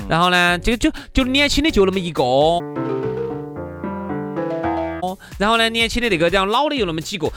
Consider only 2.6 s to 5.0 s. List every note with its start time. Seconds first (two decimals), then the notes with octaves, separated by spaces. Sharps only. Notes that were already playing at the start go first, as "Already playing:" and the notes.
Already playing: D3
2.76 C3 E4
2.85 A4
2.89 G4
3.03 C2 A4
3.17 A#4
3.30 D3
3.56 F2
3.84 G3
4.09 D3
4.36 E3 C5
4.50 E5
4.63 E2 F5
4.77 E5